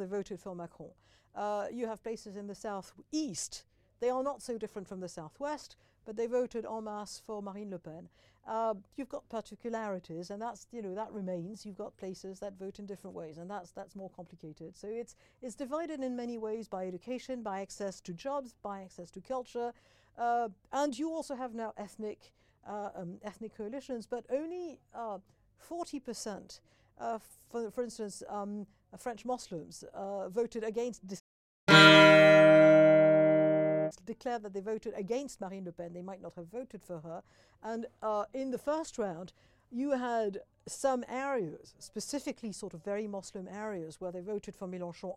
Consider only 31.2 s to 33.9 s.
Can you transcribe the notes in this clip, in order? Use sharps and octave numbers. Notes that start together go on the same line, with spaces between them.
D#3 G3